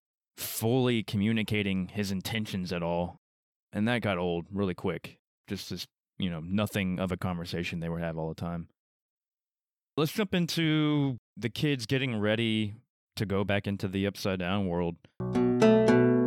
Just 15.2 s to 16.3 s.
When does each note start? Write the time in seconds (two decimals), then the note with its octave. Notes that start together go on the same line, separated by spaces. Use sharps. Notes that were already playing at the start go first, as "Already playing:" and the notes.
Already playing: B1
15.35 B2
15.62 B1 A3
15.88 B2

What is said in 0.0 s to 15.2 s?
fully communicating his intentions at all, and that got old really quick. Just this you know, nothing of a conversation they would have all the time. Let's jump into the kids getting ready to go back into the upside down world.